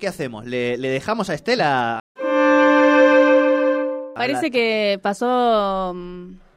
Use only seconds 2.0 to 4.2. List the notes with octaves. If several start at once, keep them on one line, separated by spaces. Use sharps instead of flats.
D4 C5